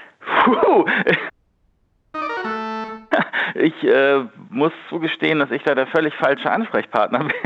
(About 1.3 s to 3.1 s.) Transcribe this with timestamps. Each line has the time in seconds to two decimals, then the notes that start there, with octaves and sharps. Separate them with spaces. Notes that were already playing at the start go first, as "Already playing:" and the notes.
2.14 D#4
2.22 D5
2.29 A#4
2.37 F#4
2.44 A3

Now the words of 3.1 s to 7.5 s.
ich äh, muss zugestehen, dass ich da der völlig falsche Ansprechpartner